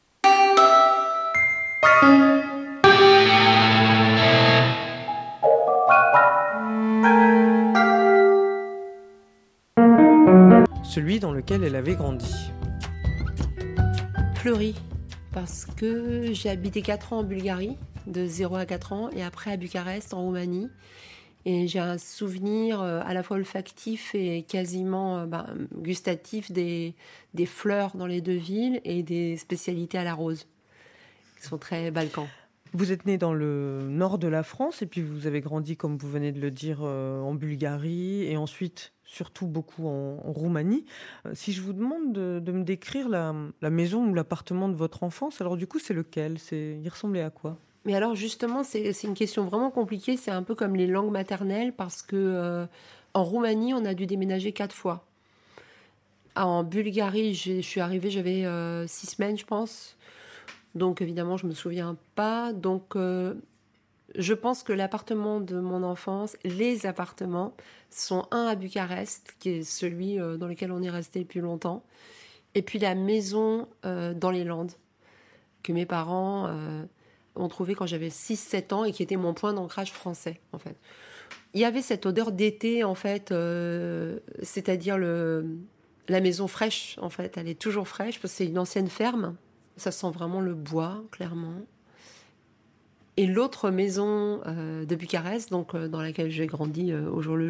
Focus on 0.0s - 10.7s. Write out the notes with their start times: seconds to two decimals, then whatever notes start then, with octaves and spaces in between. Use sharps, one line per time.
0.24 G4
0.57 E5
1.35 C7
1.83 D#5 C#6 D#6 F6 A6 B6
2.02 C#4
2.84 A2 G4 G5
4.17 B2 E4
5.08 G#5
5.43 A#4 C5 C#5 D#5 F5 G#5
5.67 D#5 F#5 D6
5.87 F5 G5 C#6 F6 F#6 D#7
6.13 D5 G#5 B5 E6 F6 A#6
6.52 A3
7.03 A#4 G5 G#5
7.75 G4 F5 B6
9.77 A#3
9.98 D#4
10.27 F#3
10.50 A#3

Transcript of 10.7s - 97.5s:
celui dans lequel elle avait grandi. Fleury, parce que j'ai habité 4 ans en Bulgarie, de 0 à 4 ans, et après à Bucarest, en Roumanie. Et j'ai un souvenir euh, à la fois olfactif et quasiment euh, ben, gustatif des, des fleurs dans les deux villes et des spécialités à la rose, qui sont très balkans. Vous êtes né dans le nord de la France et puis vous avez grandi, comme vous venez de le dire, euh, en Bulgarie et ensuite surtout beaucoup en, Roumanie. Si je vous demande de, de me décrire la, la maison ou l'appartement de votre enfance, alors du coup c'est lequel? C'est il ressemblait à quoi? Mais alors justement, c'est une question vraiment compliquée. C'est un peu comme les langues maternelles parce que euh, en Roumanie, on a dû déménager quatre fois. En Bulgarie, je suis arrivée, j'avais euh, six semaines, je pense. Donc évidemment, je me souviens pas. Donc euh, je pense que l'appartement de mon enfance, les appartements, sont un à Bucarest, qui est celui dans lequel on est resté le plus longtemps, et puis la maison dans les Landes que mes parents ont trouvé quand j'avais 6-7 ans et qui était mon point d'ancrage français, en fait. Il y avait cette odeur d'été, en fait, euh, c'est-à-dire le, la maison fraîche, en fait. Elle est toujours fraîche parce que c'est une ancienne ferme. Ça sent vraiment le bois, clairement. Et l'autre maison euh, de Bucarest, donc euh, dans laquelle j'ai grandi au jour le